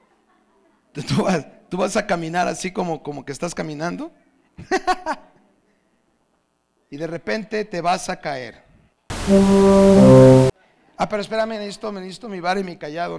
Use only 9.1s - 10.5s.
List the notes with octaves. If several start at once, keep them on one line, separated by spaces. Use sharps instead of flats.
G3
C3